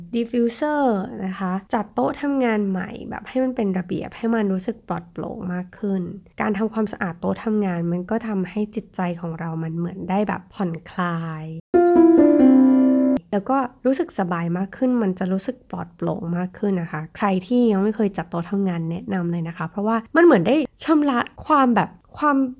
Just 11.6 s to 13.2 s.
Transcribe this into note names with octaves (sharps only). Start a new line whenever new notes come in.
F4
E4
D4
C4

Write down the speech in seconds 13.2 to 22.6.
แล้วก็รู้สึกสบายมากขึ้น มันจะรู้สึกปลอดโปร่งมากขึ้นนะคะ ใครที่ยังไม่เคยจัดโต๊ะทำงานแนะนำเลยนะคะ เพราะว่ามันเหมือนได้ชำระความแบบความ